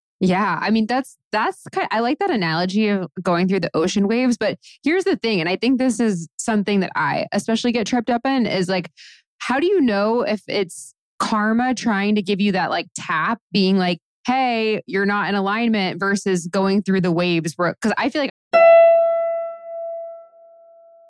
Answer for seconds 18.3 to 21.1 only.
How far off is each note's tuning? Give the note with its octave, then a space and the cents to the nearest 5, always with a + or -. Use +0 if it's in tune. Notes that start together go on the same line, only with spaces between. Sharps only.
E5 +25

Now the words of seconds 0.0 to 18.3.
Yeah, I mean that's that's kind of, I like that analogy of going through the ocean waves, but here's the thing and I think this is something that I especially get tripped up in is like how do you know if it's karma trying to give you that like tap being like hey, you're not in alignment versus going through the waves cuz I feel like